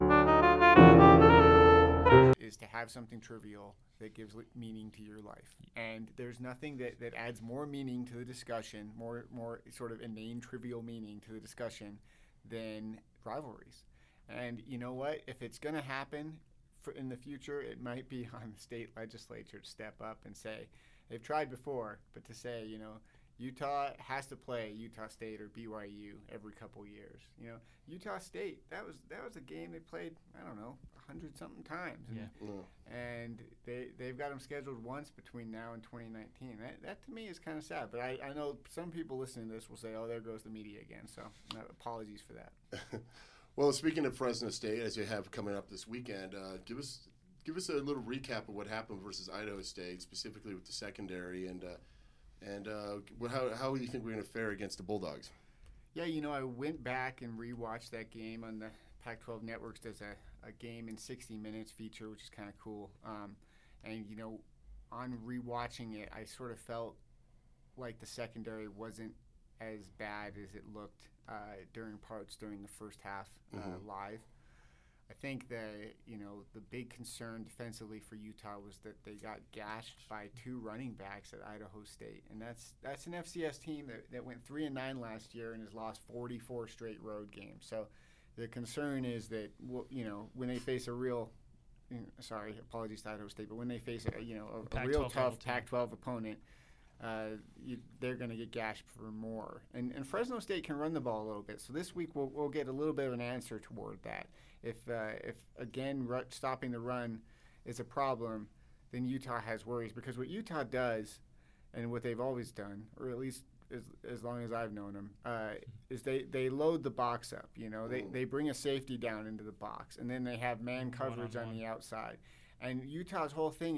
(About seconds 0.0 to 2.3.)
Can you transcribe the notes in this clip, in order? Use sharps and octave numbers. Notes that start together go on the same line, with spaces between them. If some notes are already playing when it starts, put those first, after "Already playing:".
Already playing: D2 F#3
D4
D#4
F4
F4
E1 E2 C#3 F3 F#4
G4
A4
A#4
A4
B4
C3 A#4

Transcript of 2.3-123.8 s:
is to have something trivial that gives li- meaning to your life. And there's nothing that, that adds more meaning to the discussion, more more sort of inane trivial meaning to the discussion than rivalries. And you know what? If it's going to happen in the future, it might be on the state legislature to step up and say they've tried before, but to say, you know, Utah has to play Utah State or BYU every couple years. You know, Utah State that was that was a game they played. I don't know, a hundred something times. And, Yeah. Yeah. and they they've got them scheduled once between now and 2019. That, that to me is kind of sad. But I, I know some people listening to this will say, "Oh, there goes the media again." So apologies for that. Well, speaking of Fresno State, as you have coming up this weekend, uh, give us give us a little recap of what happened versus Idaho State, specifically with the secondary, and uh, and uh, how how do you think we're going to fare against the Bulldogs? Yeah, you know, I went back and rewatched that game on the Pac-12 networks. There's a, a game in 60 minutes feature, which is kind of cool. Um, and you know, on rewatching it, I sort of felt like the secondary wasn't as bad as it looked uh, during parts during the first half uh, Mhm. live. I think that you know the big concern defensively for Utah was that they got gashed by two running backs at Idaho State, and that's that's an FCS team that, that went three and nine last year and has lost 44 straight road games. So the concern is that you know when they face a real sorry apologies to Idaho State, but when they face a you know a, a real tough Pac-12 opponent. Uh, you, they're going to get gashed for more. And, and Fresno State can run the ball a little bit. So this week we'll, we'll get a little bit of an answer toward that. If uh, if again stopping the run is a problem, then Utah has worries because what Utah does, and what they've always done, or at least as, as long as I've known them, uh, is they, they load the box up. You know, they, they bring a safety down into the box, and then they have man coverage on the outside. And Utah's whole thing